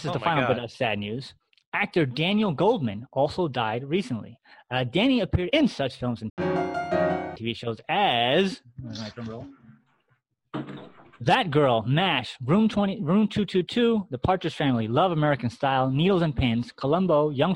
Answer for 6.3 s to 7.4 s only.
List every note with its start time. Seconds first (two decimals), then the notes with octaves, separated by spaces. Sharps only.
6.38 F2 D#3 F#3 C#4
6.56 F5
6.74 F5
6.91 F2 D#3 F#3 C#4 D#5
7.10 F#5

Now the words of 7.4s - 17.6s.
TV shows as where's my drum roll? That Girl, MASH, Room 20, Room 222, The Partridge Family, Love American Style, Needles and Pins, Columbo, Young